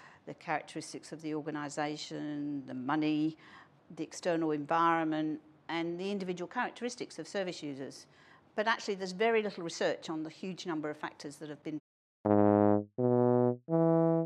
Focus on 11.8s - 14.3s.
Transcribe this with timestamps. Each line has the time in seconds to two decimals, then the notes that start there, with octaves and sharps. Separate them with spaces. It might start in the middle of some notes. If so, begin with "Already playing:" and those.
12.25 G#2
12.99 B2
13.70 E3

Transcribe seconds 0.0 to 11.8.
the characteristics of the organisation, the money, the external environment, and the individual characteristics of service users. But actually, there's very little research on the huge number of factors that have been